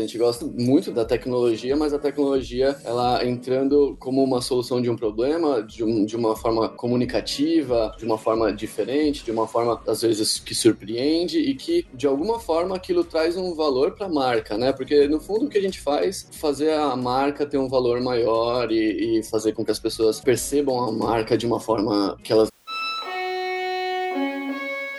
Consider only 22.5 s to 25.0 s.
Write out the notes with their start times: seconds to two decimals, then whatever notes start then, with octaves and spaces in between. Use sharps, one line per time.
22.69 E6
23.05 F#4
24.14 C#4
24.51 C#5